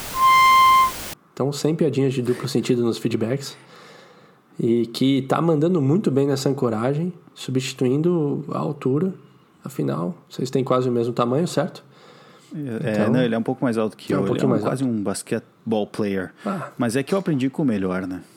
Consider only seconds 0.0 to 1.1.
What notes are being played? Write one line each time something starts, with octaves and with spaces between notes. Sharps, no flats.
C6